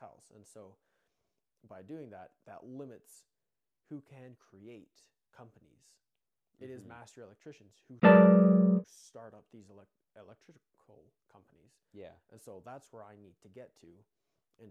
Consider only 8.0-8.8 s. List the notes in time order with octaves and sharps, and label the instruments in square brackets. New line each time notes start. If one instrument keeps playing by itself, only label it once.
[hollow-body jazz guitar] F#3 G#3 A#4 B4 D5 A5